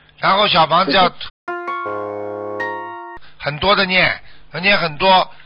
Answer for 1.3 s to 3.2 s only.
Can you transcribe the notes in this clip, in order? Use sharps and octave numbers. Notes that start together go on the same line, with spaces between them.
F4
C#6
G#2
A#5